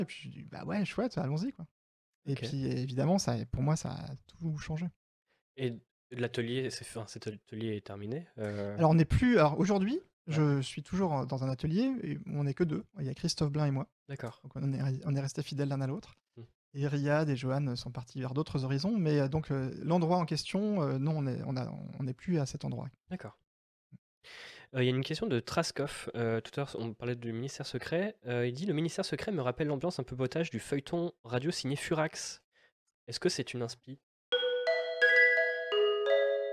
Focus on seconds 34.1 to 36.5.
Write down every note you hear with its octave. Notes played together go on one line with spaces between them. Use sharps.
B4
E5
B4 G#6
B6
G#6
E5
G#4
C#5 E5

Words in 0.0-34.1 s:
Et puis je dis bah ouais, chouette, allons-y quoi. Et puis évidemment, ça, pour moi, ça a tout changé. Et l'atelier, cet atelier est terminé Alors on n'est plus. Alors aujourd'hui, je suis toujours dans un atelier et on n'est que deux. Il y a Christophe Blin et moi. D'accord. Donc on est, on est restés fidèles l'un à l'autre. Mmh. Et Riyad et Johan sont partis vers d'autres horizons. Mais euh, donc euh, l'endroit en question, euh, non, on n'est on on plus à cet endroit. D'accord. Il y a une question de Traskov. tout à l'heure, on parlait du ministère secret. il dit Le ministère secret me rappelle l'ambiance un peu potage du feuilleton radio signé Furax. Est-ce que c'est une inspi?